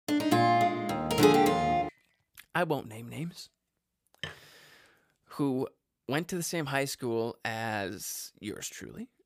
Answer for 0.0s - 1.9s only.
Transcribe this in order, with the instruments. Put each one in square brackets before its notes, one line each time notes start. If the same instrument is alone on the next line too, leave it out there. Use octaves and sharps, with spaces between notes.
[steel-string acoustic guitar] D4
D#4
A#2 F4
G#3
D#2
A#4
D3 F3 A#3 G#4
G4
D#2 F4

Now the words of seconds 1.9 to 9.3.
I won't name names. Who went to the same high school as yours truly,